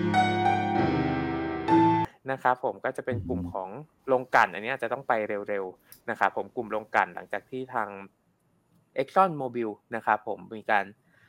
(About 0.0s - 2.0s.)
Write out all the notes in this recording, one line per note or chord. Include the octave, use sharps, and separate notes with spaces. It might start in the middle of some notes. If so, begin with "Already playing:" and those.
Already playing: G#2 F3
F#5
G5
E2 C3 D#3
A2 E3 A5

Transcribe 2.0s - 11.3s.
นะครับผมก็จะเป็นกลุ่มของลงกันอันนี้จะต้องไปเร็วๆนะครับผมกลุ่มลงกันหลังจากที่ทาง Exxon Mobil นะครับผมมีการ